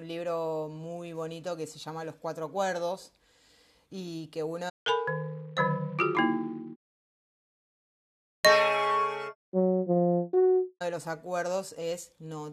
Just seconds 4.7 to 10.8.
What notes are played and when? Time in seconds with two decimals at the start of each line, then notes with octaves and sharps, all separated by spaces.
4.86 A4 A#4 G#5 B5
5.07 D#3
5.57 D3 D#3 F#3 C5
5.99 F4 F#4 G#4
6.15 A#3 D#4 E4
8.45 C#3 A3 G#4 D#5 C#6
9.54 F#3
9.88 F3
10.33 F#4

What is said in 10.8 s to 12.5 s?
de los acuerdos es no